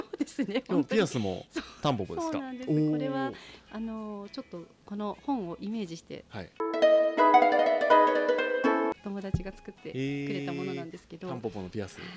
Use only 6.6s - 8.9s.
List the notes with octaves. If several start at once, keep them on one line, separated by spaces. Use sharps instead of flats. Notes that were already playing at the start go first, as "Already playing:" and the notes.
Already playing: E4 A4
E5
D#5
D#4 G#4 B4 E5
F#5
F5
D5
D#5
E5
D5
D#4 G#4 B4 D#5
C#5
D5
B4
C5
C#4 E4 A4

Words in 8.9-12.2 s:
友達が作ってくれたものなんですけど、タンポポのピアス。